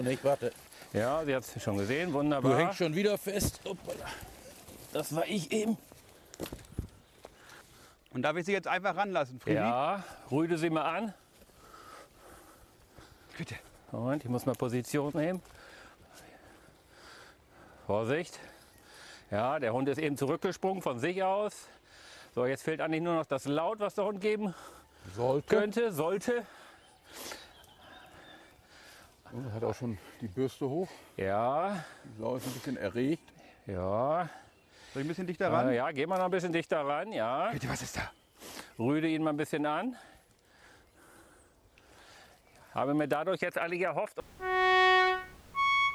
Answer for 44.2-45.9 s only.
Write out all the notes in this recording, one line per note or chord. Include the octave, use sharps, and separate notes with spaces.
F#4
C#6